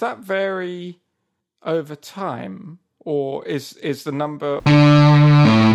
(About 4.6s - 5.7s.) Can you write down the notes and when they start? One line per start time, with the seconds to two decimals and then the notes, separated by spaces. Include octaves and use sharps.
4.66 D3
5.45 A2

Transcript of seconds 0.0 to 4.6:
that vary over time? Or is is the number